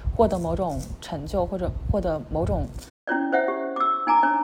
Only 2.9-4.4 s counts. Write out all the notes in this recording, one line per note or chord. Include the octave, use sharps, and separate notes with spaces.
C#4 E4 C#5 D5
C5 C#5 E5 F#5
G4
D6 E6
D#4 G#5 A#5 D6
D4 C#5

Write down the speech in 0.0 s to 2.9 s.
获得某种成就或者获得某种